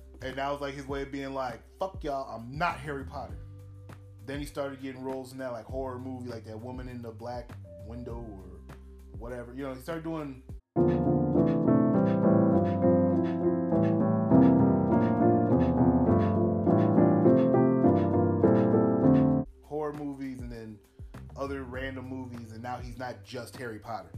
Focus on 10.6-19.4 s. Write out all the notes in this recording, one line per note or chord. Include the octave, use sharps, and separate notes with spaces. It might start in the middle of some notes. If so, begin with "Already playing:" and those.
E2 D3 F3 A#3 F4
E2 D3 F3 A#3 F4
C3 E3 A3 D4
C3 E3 A3 D4
A2 E3 G3 C4
A2 E3 G3 C4
G2 F3 C4
G2 F3 C4
F3 C4 E4
F3 C4 E4
A2 E3 G3
A2 E3 G3
F2 C3 E3 G3 A#3
F2 C3 E3 G3 A#3
A2 F3 A#3 D4 F4
A2 F3 A#3 D4 F4
E2 C3 F3
E2 C3 F3
G2 F3 A3
G2 F3 A3
A2 E3 G3 D4 F4
A2 E3 G3 D4 F4
C3 F3 A3 C4 G4
C3 F3 A3 C4 G4
G2 E3 A#3 D4 F4
G2 E3 A#3 D4 F4
A#2 G3 C4 E4 A4
A#2 G3 C4 E4 A4
F2 D3 A3 C4 G4